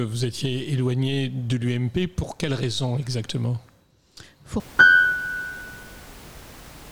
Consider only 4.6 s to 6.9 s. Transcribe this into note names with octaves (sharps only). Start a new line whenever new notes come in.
F#6 G6